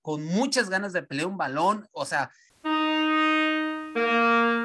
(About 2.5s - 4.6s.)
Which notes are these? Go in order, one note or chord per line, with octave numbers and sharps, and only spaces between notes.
D#4
A#3